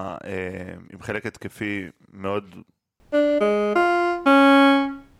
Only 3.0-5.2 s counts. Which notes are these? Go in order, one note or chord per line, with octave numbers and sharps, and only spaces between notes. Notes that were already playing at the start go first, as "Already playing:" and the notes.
D4
G#3
F4
C#4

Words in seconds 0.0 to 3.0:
אה, עם חלק התקפי מאוד